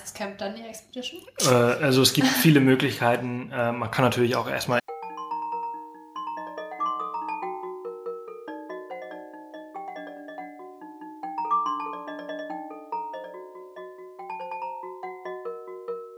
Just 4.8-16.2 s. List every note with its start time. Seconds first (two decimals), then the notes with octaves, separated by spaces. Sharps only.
4.88 A#4 G5
5.02 A5
5.10 D#4
5.17 C6
5.31 D#4 A#5
5.42 A#5
5.52 A#4 A#5
5.63 A#5
5.74 D#4
5.95 D#4
6.15 D#4 C6
6.27 A#5
6.37 D#4 D#5
6.47 D5
6.57 A4 D#5
6.71 F#5
6.79 D#4 D6
6.86 C6
7.00 A4 D#6
7.14 A#5
7.22 D#4
7.28 A5
7.42 F#4 G5
7.63 F#4
7.85 A#4
8.06 A#4
8.28 A4
8.48 D#4 D5
8.69 F#4 D#5
8.90 C5 F#5
9.02 D#5
9.11 D#4 D5
9.33 D#4
9.54 D#4 D#5
9.74 G4 G5
9.88 F#5
9.96 D4 D#5
10.07 D5
10.17 D4
10.28 D#5
10.38 D4 F#5
10.59 F#4
10.81 D#4
11.01 D#4
11.23 D#4 G5
11.38 A#5
11.45 A4
11.51 D6
11.66 D4 C6
11.80 A5
11.86 A4
11.93 D5
12.07 D4 D#5
12.19 D5
12.28 D4 D#5
12.39 D#5
12.50 D#4 G5
12.70 A4
12.92 A4 A#5
13.13 C5 D#5
13.24 D5
13.34 F#4
13.55 F#4
13.76 F#4 D#5
13.98 F#4
14.19 F#4 G5
14.30 A5
14.40 C5 A5
14.51 A5
14.62 C5 A#5
14.83 F#4
15.03 F#4 F#5
15.25 F#4 D#5
15.45 A#4
15.67 F#4
15.88 A#4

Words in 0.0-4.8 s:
das Camp, dann die Expedition. Äh, also es gibt viele Möglichkeiten. Äh, man kann natürlich auch erstmal